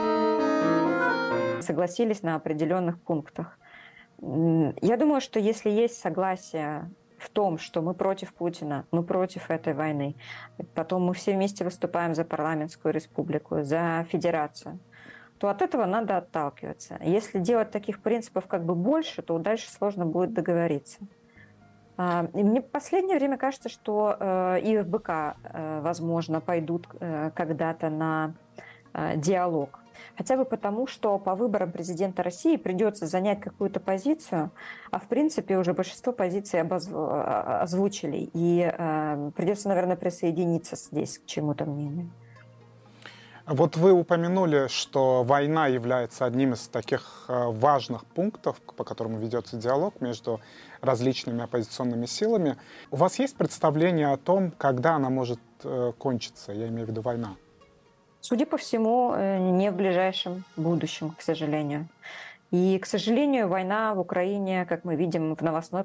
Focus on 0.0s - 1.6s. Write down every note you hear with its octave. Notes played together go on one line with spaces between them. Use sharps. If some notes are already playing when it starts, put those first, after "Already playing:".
Already playing: A3 D#4
A3
C#4 D#4
E3
C4 F4
B4
C4 A#4
A#2 C5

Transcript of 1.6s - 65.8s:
согласились на определенных пунктах. Я думаю, что если есть согласие в том, что мы против Путина, мы против этой войны. Потом мы все вместе выступаем за парламентскую республику, за федерацию то от этого надо отталкиваться. Если делать таких принципов как бы больше, то дальше сложно будет договориться. А, и мне в последнее время кажется, что э, и ФБК, э, возможно, пойдут э, когда-то на диалог Хотя бы потому, что по выборам президента России придется занять какую-то позицию, а в принципе уже большинство позиций обозв... озвучили. И э, придется, наверное, присоединиться здесь к чему-то мнению. Вот вы упомянули, что война является одним из таких э, важных пунктов, по которому ведется диалог между различными оппозиционными силами. У вас есть представление о том, когда она может э, кончиться, я имею в виду война? Судя по всему, э, не в ближайшем будущем, к сожалению. И, к сожалению, война в Украине, как мы видим в новостной